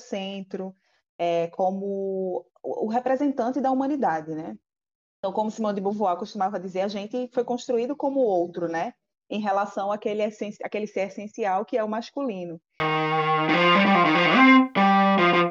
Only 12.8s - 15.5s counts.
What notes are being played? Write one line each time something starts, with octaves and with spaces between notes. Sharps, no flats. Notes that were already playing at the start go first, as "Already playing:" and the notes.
Already playing: D#3
D#3
F3
G3
G3
F3
D#3
F3
D#3
C4
G3
F3
F3